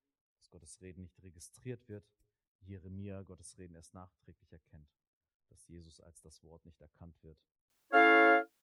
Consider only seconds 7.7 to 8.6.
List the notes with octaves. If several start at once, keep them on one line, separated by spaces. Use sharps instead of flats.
C#4 E4 A4 C#5 F5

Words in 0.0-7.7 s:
dass Gottes Reden nicht registriert wird, Jeremia Gottes Reden erst nachträglich erkennt, dass Jesus als das Wort nicht erkannt wird,